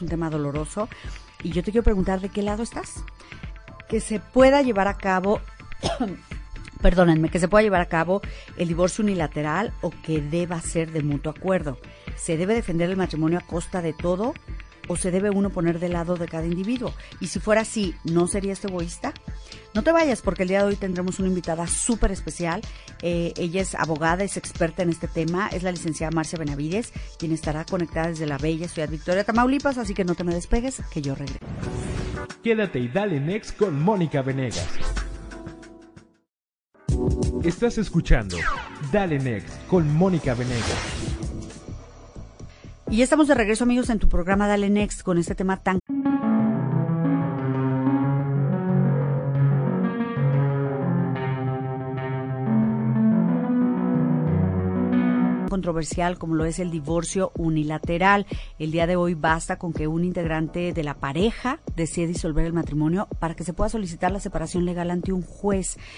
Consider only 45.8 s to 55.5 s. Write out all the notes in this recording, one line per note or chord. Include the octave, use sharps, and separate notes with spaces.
C#4
C#4
A3
C3
E3
E3
E3
C#4
C3
C3
C3
C3
C#4
C#3
C#3
F#3
F#3
C#3
A#3
C#3
C#3
C#3
F#3
A#3
A#3
A#3
C#3
C#3
C#3
C3
F3
C3
C3
C3
C3
C3
C3
C3
C3
C3
A3
C3
A3
A3
F3
B3
B3
F#3
B3
D#3
F#3
F#2
F#3
F#3
B3
B3
F#3
F#3